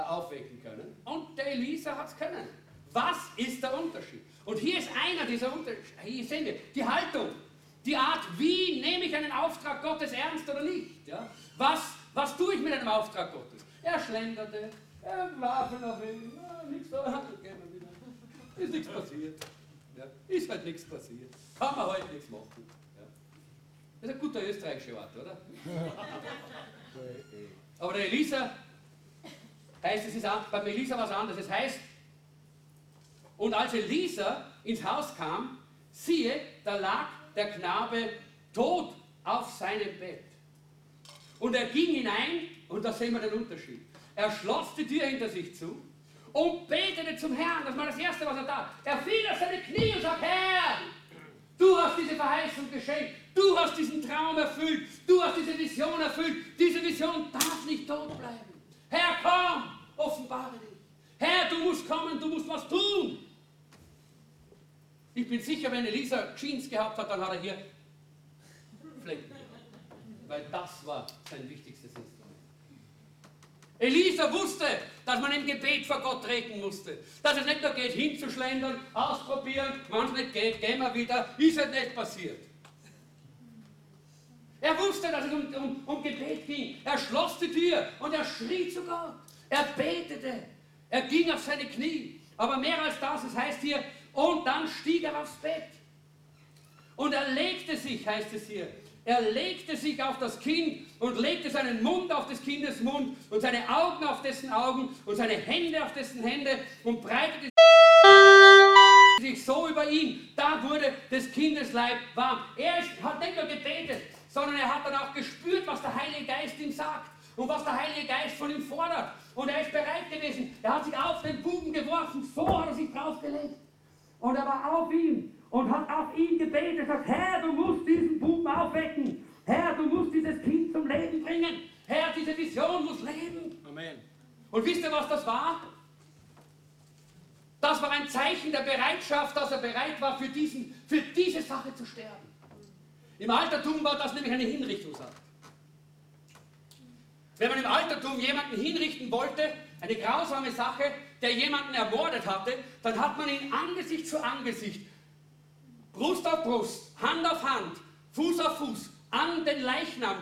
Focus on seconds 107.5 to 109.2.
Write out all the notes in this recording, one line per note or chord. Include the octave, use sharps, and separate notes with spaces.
E5
G4
B5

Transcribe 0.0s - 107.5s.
aufwecken können? Und der Elisa hat es können. Was ist der Unterschied? Und hier ist einer dieser Unterschiede. Hier sehen wir die Haltung, die Art, wie nehme ich einen Auftrag Gottes ernst oder nicht. Ja? Was, was tue ich mit einem Auftrag Gottes? Er schlenderte, er warf nach ihm, ah, nichts da, wieder. Ist nichts passiert. Ja? Ist halt nichts passiert. Kann man halt nichts machen. Ja? Das ist ein guter österreichischer Ort, oder? Aber der Elisa heißt, es ist beim Elisa was anderes. Es heißt, und als Elisa ins Haus kam, siehe, da lag der Knabe tot auf seinem Bett. Und er ging hinein, und da sehen wir den Unterschied. Er schloss die Tür hinter sich zu und betete zum Herrn. Das war das Erste, was er tat. Er fiel auf seine Knie und sagte, Herr, du hast diese Verheißung geschenkt. Du hast diesen Traum erfüllt. Du hast diese Vision erfüllt. Diese Vision darf nicht tot bleiben. Herr, komm, offenbare dich. Herr, du musst kommen, du musst was tun. Ich bin sicher, wenn Elisa Jeans gehabt hat, dann hat er hier Flecken. Weil das war sein wichtigstes Instrument. Elisa wusste, dass man im Gebet vor Gott treten musste. Dass es nicht nur geht, hinzuschlendern, ausprobieren, wenn es nicht geht, gehen wir wieder, ist es nicht passiert. Er wusste, dass es um, um, um Gebet ging. Er schloss die Tür und er schrie zu Gott. Er betete. Er ging auf seine Knie. Aber mehr als das, es heißt hier, und dann stieg er aufs Bett. Und er legte sich, heißt es hier, er legte sich auf das Kind und legte seinen Mund auf des Kindes Mund und seine Augen auf dessen Augen und seine Hände auf dessen Hände und breitete